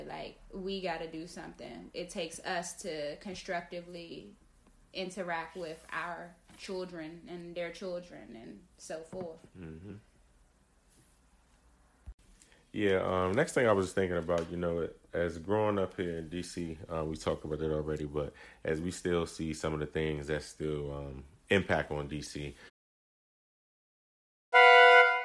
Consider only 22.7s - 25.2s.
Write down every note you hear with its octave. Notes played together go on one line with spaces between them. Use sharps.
B4 F5 F#5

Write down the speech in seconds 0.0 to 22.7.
Like we got to do something. It takes us to constructively interact with our children and their children and so forth. Mm-hmm. Yeah. Um, next thing I was thinking about, you know, as growing up here in DC, uh, we talked about it already, but as we still see some of the things that still um, impact on DC,